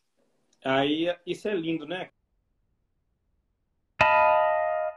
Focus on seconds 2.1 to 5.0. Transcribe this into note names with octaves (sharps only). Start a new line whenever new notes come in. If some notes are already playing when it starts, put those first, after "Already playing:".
D#5 F5 A5 B5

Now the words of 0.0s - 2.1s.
Aí, isso é lindo, né?